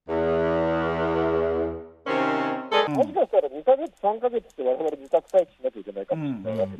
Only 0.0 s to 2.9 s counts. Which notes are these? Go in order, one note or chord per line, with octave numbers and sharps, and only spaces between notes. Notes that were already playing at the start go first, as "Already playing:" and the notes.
E2
C3 D#3 A#3 C4 C#4
G3 G#3 B3 D4 G#4 A4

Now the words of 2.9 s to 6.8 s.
もしかしたら2ヶ月、3ヶ月って我々自宅待機しなきゃいけないかうもしれないわけで、ん。